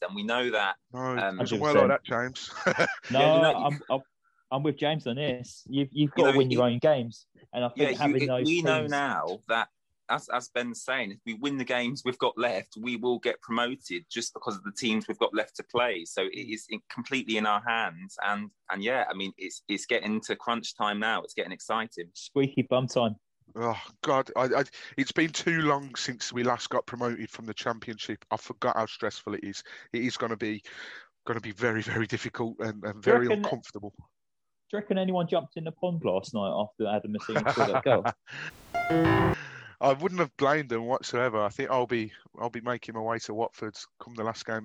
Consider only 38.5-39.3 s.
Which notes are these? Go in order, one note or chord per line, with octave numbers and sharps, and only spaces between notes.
F5
E3
A1
D1